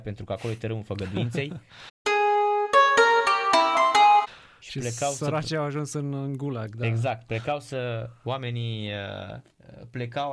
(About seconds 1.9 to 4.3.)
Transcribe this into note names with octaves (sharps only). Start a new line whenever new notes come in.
G#4
C#5
A#4
G4
E4
C6
G#4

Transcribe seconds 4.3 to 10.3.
și, și plecau săracii să... au ajuns în, în gulag. Da. Exact, plecau să, oamenii uh, plecau